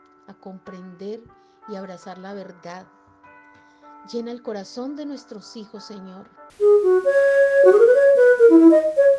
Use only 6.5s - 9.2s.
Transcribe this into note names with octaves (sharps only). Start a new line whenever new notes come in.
G#4
F#4
C#5
F#4
G#4
A#4
B4
C#5
B4
A#4
E4
E4
D#5
C#5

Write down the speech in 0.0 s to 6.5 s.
a comprender y abrazar la verdad. Llena el corazón de nuestros hijos, Señor,